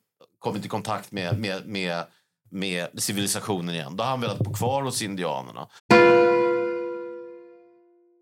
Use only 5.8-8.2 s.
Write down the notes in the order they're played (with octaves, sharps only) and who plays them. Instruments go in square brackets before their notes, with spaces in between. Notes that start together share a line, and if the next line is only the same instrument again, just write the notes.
[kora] F4 B4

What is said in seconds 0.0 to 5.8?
kommit i kontakt med, med, med med civilisationen igen. Då har han velat bo kvar hos indianerna.